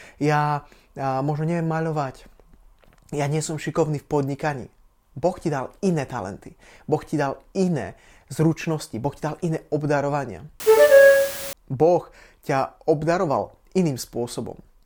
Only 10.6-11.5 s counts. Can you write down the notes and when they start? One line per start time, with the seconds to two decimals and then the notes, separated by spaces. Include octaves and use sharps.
10.67 A4
10.78 D5
10.90 C#5